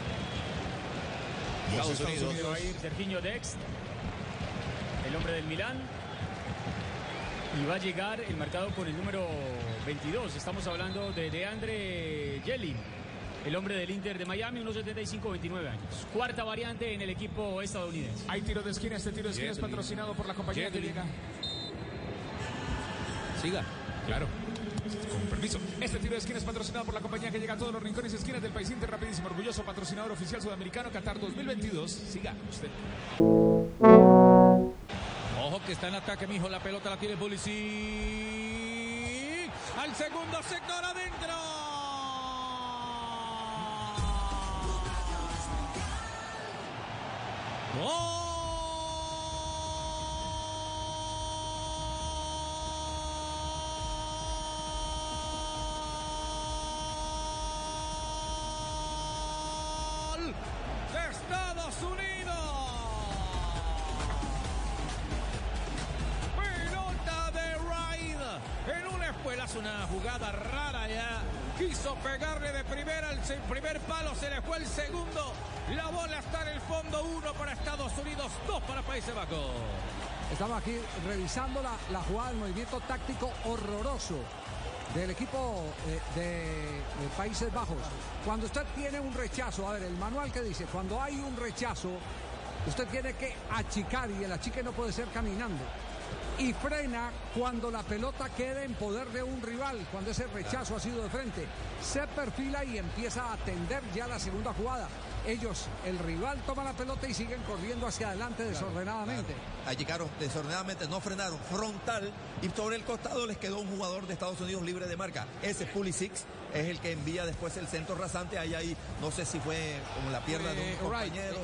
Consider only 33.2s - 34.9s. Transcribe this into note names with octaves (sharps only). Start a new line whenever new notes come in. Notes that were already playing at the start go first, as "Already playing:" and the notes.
Already playing: A2 E3
B2 F#3 A3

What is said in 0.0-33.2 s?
Estados Unidos. Va a ir Serginho Dex, el hombre del Milán. Y va a llegar el marcado con el número 22. Estamos hablando de Deandre Jelly, el hombre del Inter de Miami, unos 75, 29 años. Cuarta variante en el equipo estadounidense. Hay tiro de esquina, este tiro de esquina es patrocinado por la compañía que llega. Siga. Claro. Con permiso. Este tiro de esquina es patrocinado por la compañía que llega a todos los rincones y esquinas del país Inter, rapidísimo, orgulloso patrocinador oficial sudamericano Qatar 2022. Siga usted.